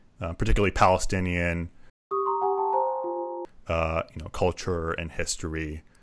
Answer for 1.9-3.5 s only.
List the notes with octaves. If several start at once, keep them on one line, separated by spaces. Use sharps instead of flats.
G4 C#6 D#6
A#5 C6
G4 F#5 G#5
G5 A5
A5
C5 G#5 A#5
F4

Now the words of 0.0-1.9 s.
uh, particularly Palestinian,